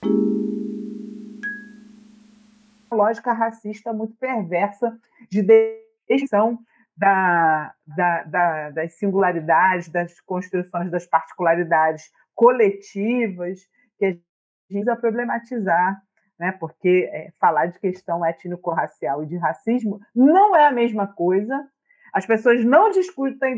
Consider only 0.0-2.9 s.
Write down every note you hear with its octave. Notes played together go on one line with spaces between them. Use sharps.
G#3 A#3 C#4 E4 G4 G#4
G#6